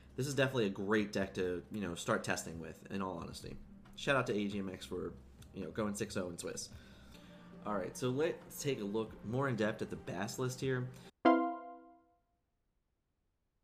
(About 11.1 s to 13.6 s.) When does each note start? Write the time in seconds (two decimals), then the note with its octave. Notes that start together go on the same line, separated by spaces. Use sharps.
11.25 C4 E4 B4 F5 C6